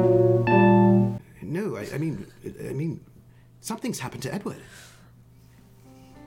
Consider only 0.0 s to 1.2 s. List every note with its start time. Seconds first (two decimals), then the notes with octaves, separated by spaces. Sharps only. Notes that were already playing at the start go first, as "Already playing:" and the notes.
Already playing: A#2 F#3
0.47 A#2 G3 A5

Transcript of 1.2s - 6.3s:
No, I, I mean, I mean, something's happened to Edward.